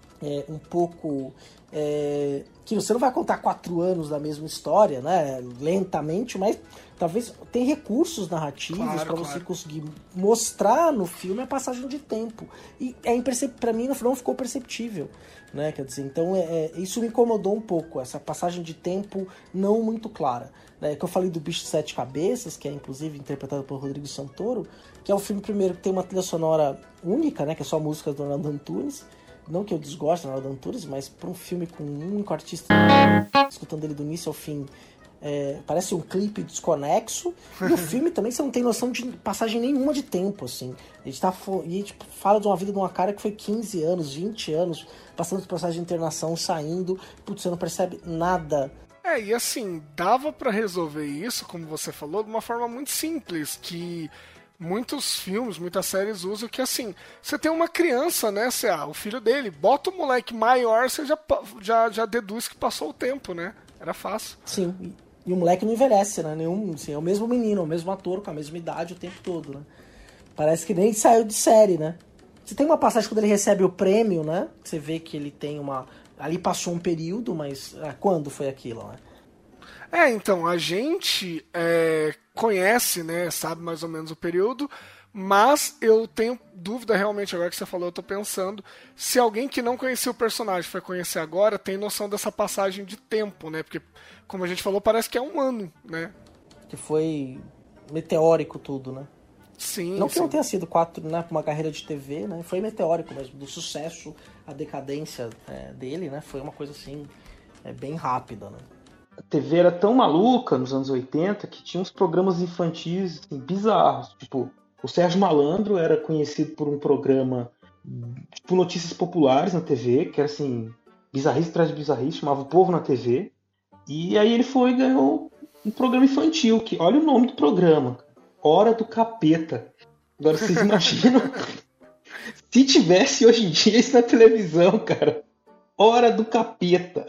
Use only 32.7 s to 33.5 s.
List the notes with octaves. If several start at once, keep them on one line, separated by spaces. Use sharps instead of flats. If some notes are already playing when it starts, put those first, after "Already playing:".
Already playing: G#2 F3 G#3
C#4
C#4